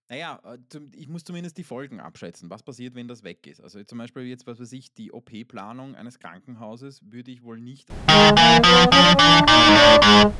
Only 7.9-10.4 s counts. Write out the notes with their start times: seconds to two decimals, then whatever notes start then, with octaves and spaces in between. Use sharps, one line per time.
8.09 D#3 G#3
8.36 E3 A#3
8.64 F3 B3
8.91 F3 C#4
9.01 D4
9.10 C#4
9.19 E3 D4
9.47 A#2 D#4
9.64 G#2 D#4
9.75 A2 D4
10.02 G#2 G#3